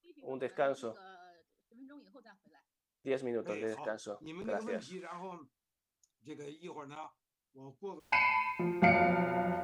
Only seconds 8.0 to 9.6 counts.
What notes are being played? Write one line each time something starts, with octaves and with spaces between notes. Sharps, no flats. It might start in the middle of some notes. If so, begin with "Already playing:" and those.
A5 B5 C7 C#7 D#7 E7
F3
B1 F2 F5 C#7 D7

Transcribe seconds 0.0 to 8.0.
un descanso. 10 minutos de descanso. Gracias.